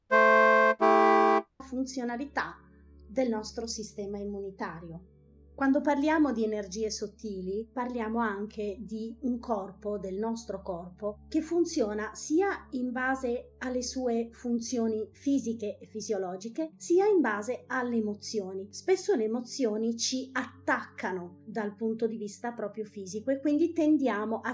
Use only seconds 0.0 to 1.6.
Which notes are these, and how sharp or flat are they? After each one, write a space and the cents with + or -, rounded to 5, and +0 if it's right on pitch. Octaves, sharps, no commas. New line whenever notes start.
A3 +0 C5 +0
A3 +0 E4 +0 G4 +15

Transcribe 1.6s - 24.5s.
funzionalità del nostro sistema immunitario. Quando parliamo di energie sottili, parliamo anche di un corpo, del nostro corpo, che funziona sia in base alle sue funzioni fisiche e fisiologiche, sia in base alle emozioni. Spesso le emozioni ci attaccano dal punto di vista proprio fisico e quindi tendiamo a